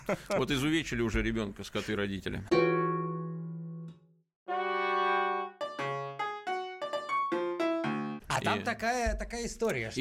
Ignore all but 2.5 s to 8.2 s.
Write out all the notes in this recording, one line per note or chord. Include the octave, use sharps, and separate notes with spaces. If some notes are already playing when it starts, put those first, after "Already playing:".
E3 C#4 F4 F#4 G#4 B4 G5
G3 F#4
D5
C#3
G#4
F#4
D5
D5
C#6
F3
E4
D2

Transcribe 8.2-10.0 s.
А там И- такая, такая история, что...